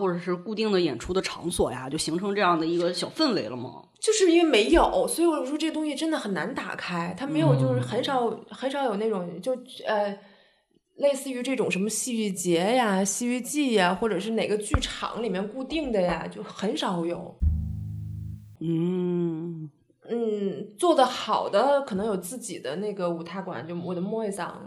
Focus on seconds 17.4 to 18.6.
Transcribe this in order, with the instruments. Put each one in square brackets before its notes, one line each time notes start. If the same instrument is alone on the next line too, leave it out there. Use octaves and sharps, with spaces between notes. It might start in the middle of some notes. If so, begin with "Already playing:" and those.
[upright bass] D#2 G#2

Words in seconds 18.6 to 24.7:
嗯嗯，做的好的可能有自己的那个舞踏馆，就我的莫伊桑